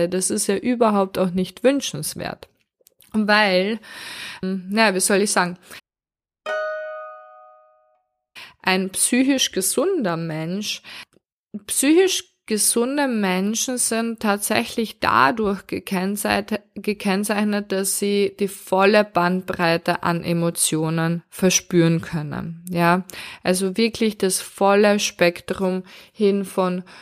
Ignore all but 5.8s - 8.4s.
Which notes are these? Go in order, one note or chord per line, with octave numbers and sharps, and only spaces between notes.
D#5 F#5